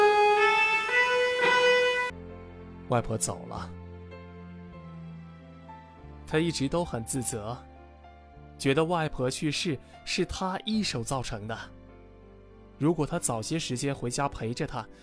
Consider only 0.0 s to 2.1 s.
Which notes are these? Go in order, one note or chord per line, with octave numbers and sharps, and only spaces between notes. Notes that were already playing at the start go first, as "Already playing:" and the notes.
Already playing: G#4
A4
B4
B4